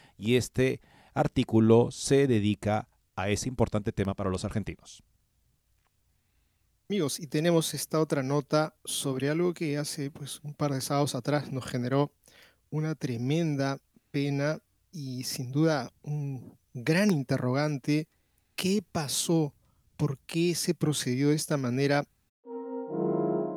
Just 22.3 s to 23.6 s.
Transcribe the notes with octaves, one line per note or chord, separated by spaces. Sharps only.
C4 A#4
D#3 F#3 G#3 C4 E4 F4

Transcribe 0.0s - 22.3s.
y este artículo se dedica a ese importante tema para los argentinos. Amigos, y tenemos esta otra nota sobre algo que hace pues, un par de sábados atrás nos generó una tremenda pena y sin duda un gran interrogante. ¿Qué pasó? ¿Por qué se procedió de esta manera